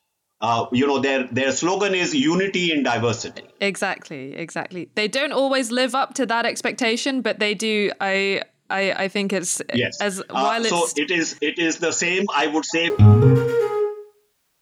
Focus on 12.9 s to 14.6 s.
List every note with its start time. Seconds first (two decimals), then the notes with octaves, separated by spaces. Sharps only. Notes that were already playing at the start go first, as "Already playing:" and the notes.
Already playing: G#4
12.99 G#2
13.11 A#2
13.22 C3 A#4
13.35 A#4
13.48 A#4
13.60 G#4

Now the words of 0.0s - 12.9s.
uh, you know their their slogan is unity in diversity. Exactly exactly. They don't always live up to that expectation but they do. I I, I think it's yes. as uh, while uh, so it's it is it is the same I would say